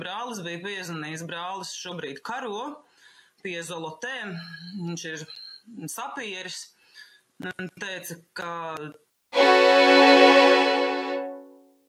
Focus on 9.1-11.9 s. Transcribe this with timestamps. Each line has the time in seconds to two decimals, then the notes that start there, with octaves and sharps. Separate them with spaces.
9.34 C#4 F#4 A4 B4 C#5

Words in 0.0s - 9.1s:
brālis bija piezvanījis. Brālis šobrīd karo pie Zolotēm. Viņš ir sapieris. Teica, ka